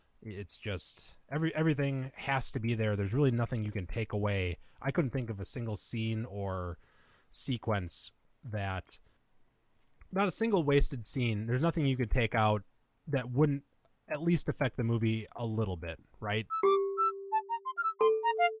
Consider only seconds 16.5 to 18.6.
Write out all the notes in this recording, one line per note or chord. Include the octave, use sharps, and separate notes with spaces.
E6
G4 D6
E6
A5
A#5
C6
F6
E6
A4 C6
A#5
F5